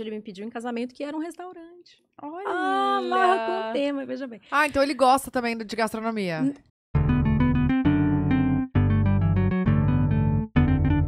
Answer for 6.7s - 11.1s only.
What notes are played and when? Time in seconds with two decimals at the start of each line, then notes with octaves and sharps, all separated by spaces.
6.95 E1 D2 D3
7.09 B3
7.25 A3
7.40 B3
7.55 B3
7.69 C4
7.85 F#1 F#2 D3 D4
8.31 C4
8.75 G1 G2 D3 B3
8.90 A3
9.06 G3
9.21 E3
9.36 F#3
9.51 F#3
9.66 A1 G2 D3 A3
9.88 B3
10.11 A3
10.56 F#1 E2 D3 B3
10.68 C4
10.85 C4
10.90 D4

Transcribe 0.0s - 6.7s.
ele me pediu em casamento, que era um restaurante. Olha! Ah, marra com o tema, veja bem. Ah, então ele gosta também de gastronomia.